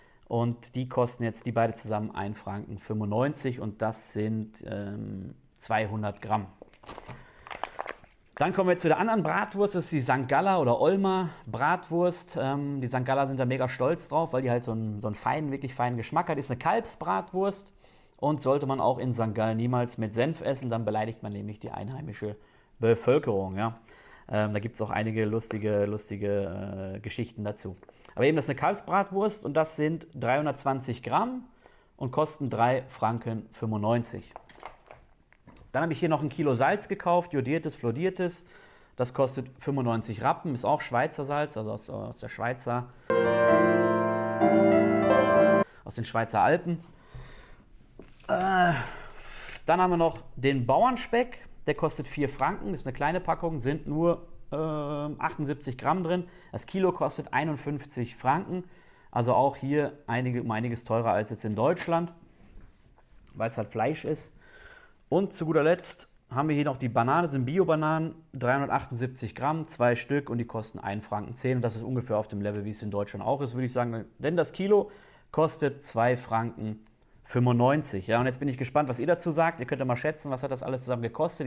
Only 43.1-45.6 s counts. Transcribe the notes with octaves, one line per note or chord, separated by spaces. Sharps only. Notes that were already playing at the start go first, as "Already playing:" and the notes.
Already playing: A2 F3 A#4 C5
D5
A2 F3 E5
A2 E3 G3 F5
E5
D5
C5
D5
A2 E3 G3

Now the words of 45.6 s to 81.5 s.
aus den Schweizer Alpen. Äh, dann haben wir noch den Bauernspeck, der kostet 4 Franken, ist eine kleine Packung, sind nur äh, 78 Gramm drin. Das Kilo kostet 51 Franken, also auch hier einige, um einiges teurer als jetzt in Deutschland, weil es halt Fleisch ist. Und zu guter Letzt haben wir hier noch die Banane, sind Bio-Bananen, 378 Gramm, zwei Stück und die kosten 1 Franken 10 und das ist ungefähr auf dem Level, wie es in Deutschland auch ist, würde ich sagen. Denn das Kilo kostet 2 Franken 95. Ja, und jetzt bin ich gespannt, was ihr dazu sagt. Ihr könnt ja mal schätzen, was hat das alles zusammen gekostet.